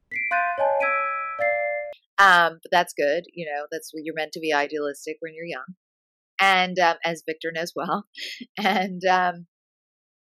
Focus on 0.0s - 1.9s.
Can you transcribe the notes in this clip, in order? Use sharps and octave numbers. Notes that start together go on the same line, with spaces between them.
B6 C7 D7
F5 C6 F#6 G6 A6 D#7
C#5 D#5 G#5 A5
E6 G#6 B6 D7 D#7
D5 F5 A6 C7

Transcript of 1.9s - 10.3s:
Um, but that's good. You know, that's you're meant to be idealistic when you're young. And um, as Victor knows well. And um,